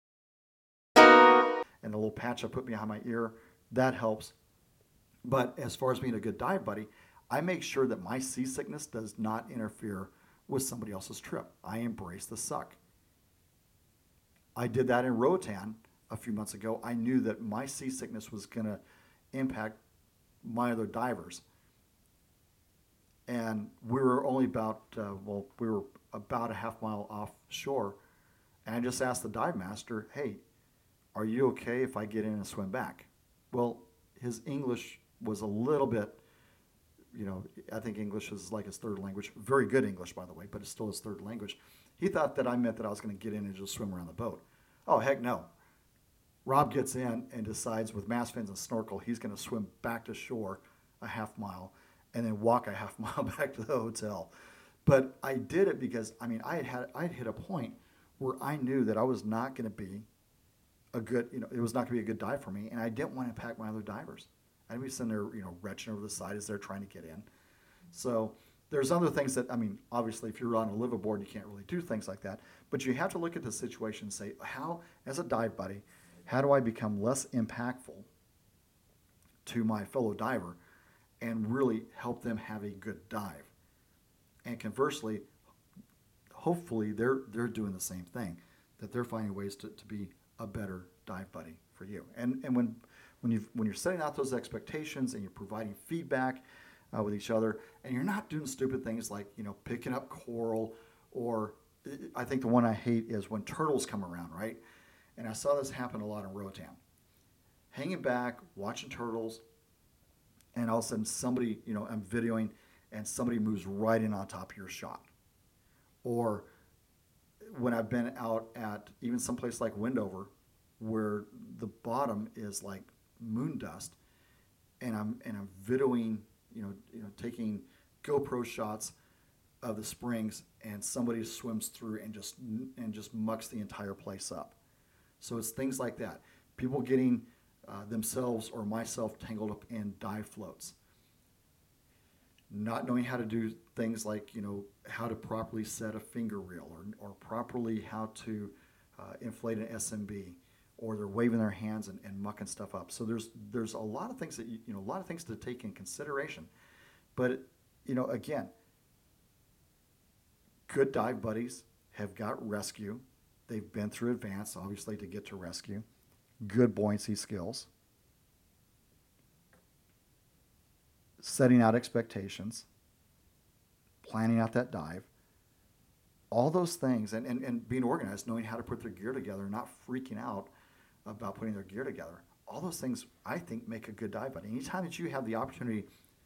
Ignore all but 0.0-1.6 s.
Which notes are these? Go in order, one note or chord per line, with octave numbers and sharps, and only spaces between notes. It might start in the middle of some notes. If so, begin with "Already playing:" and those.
A#3 B3 D#4 F#4 A#4 B4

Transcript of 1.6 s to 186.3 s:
and the little patch I put behind my ear that helps. But as far as being a good dive buddy, I make sure that my seasickness does not interfere with somebody else's trip. I embrace the suck. I did that in Roatan a few months ago. I knew that my seasickness was going to impact my other divers. And we were only about, uh, well, we were about a half mile offshore. And I just asked the dive master, hey, are you okay if I get in and swim back? Well, his English was a little bit, you know, I think English is like his third language. Very good English, by the way, but it's still his third language. He thought that I meant that I was going to get in and just swim around the boat. Oh, heck no. Rob gets in and decides with mast fins and snorkel, he's going to swim back to shore a half mile and then walk a half mile back to the hotel. But I did it because, I mean, I had, had I'd hit a point where I knew that I was not going to be a good, you know, it was not going to be a good dive for me, and I didn't want to impact my other divers. I'd be sitting there, you know, retching over the side as they're trying to get in. So there's other things that, I mean, obviously, if you're on a liveaboard, you can't really do things like that. But you have to look at the situation and say, how, as a dive buddy, how do I become less impactful to my fellow diver and really help them have a good dive? And conversely, hopefully they're they're doing the same thing, that they're finding ways to, to be a better dive buddy for you. And and when when you when you're setting out those expectations and you're providing feedback uh, with each other, and you're not doing stupid things like you know picking up coral or I think the one I hate is when turtles come around, right? And I saw this happen a lot in Roatan. Hanging back, watching turtles, and all of a sudden somebody, you know, I'm videoing and somebody moves right in on top of your shot. Or when I've been out at even some place like Wendover, where the bottom is like moon dust, and I'm and I'm videoing, you know, you know, taking GoPro shots of the springs, and somebody swims through and just and just mucks the entire place up. So it's things like that. People getting uh, themselves or myself tangled up in dive floats. Not knowing how to do things like you know how to properly set a finger reel or, or properly how to uh, inflate an SMB or they're waving their hands and, and mucking stuff up. So there's there's a lot of things that you, you know a lot of things to take in consideration. But you know again, good dive buddies have got rescue. They've been through advance, obviously, to get to rescue. Good buoyancy skills. Setting out expectations. Planning out that dive. All those things, and, and, and being organized, knowing how to put their gear together, not freaking out about putting their gear together. All those things, I think, make a good dive buddy. Anytime that you have the opportunity